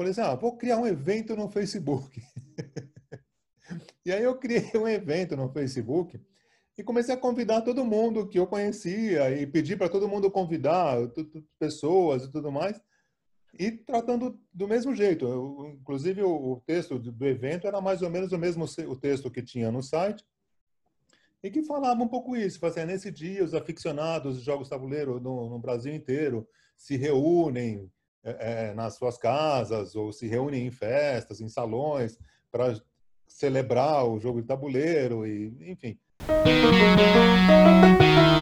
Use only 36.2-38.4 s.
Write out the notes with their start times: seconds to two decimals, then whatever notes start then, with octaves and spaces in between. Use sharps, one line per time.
36.29 D#4
36.46 D#3 B3
36.63 A#3
36.72 F#3
36.80 G#3
36.97 F#3 G#3
37.14 A#3
37.48 D#4
37.65 E4
37.83 F#4
38.00 D#3 F#4
38.17 E4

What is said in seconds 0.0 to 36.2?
Falei assim, ah, vou criar um evento no Facebook. e aí eu criei um evento no Facebook e comecei a convidar todo mundo que eu conhecia e pedi para todo mundo convidar pessoas e tudo mais. E tratando do mesmo jeito. Eu, inclusive, o, o, texto do evento era mais ou menos o mesmo o texto que tinha no site e que falava um pouco isso. Fazia nesse dia, os aficionados de jogos tabuleiro no, no Brasil inteiro se reúnem é, é, nas suas casas ou se reúnem em festas, em salões, para celebrar o jogo de tabuleiro, e, enfim.